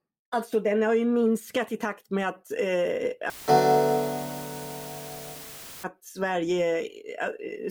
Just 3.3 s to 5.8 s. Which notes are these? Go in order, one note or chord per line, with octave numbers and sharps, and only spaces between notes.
D3 F#3 A3 B3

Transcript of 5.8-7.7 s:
att Sverige, eh,